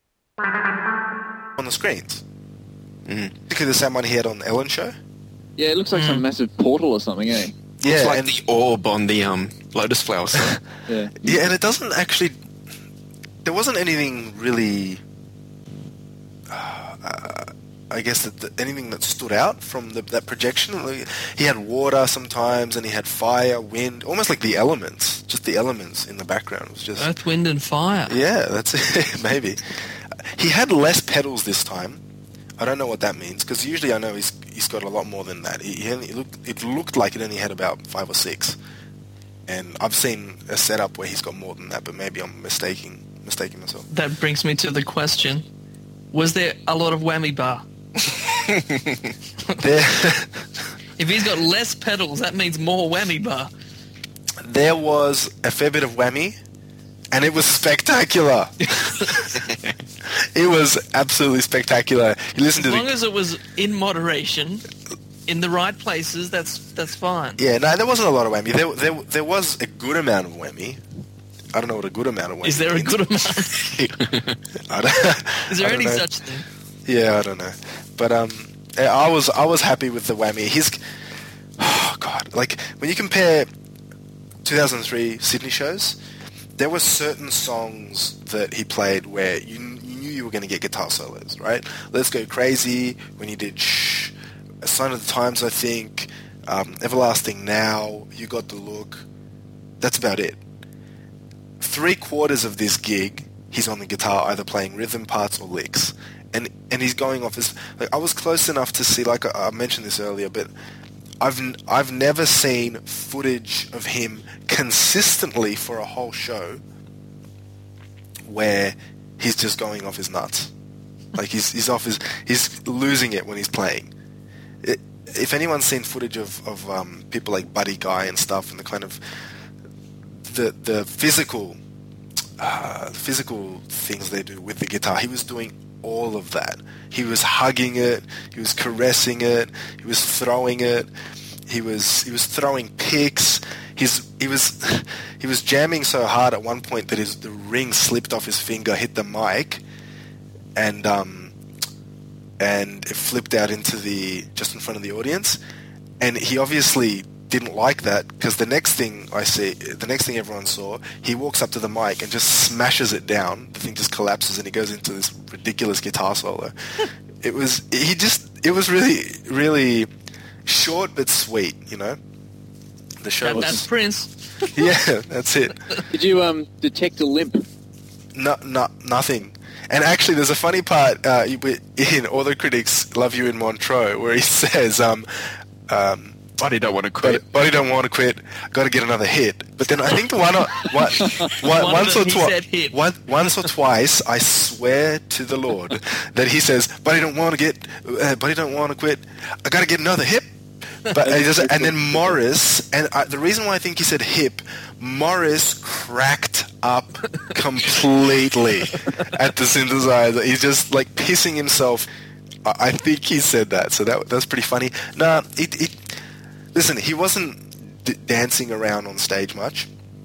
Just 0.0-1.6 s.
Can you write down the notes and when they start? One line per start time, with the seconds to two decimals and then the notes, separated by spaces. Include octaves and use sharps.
0.38 G#3
0.44 G3
0.54 G#3
0.65 G3
0.86 A3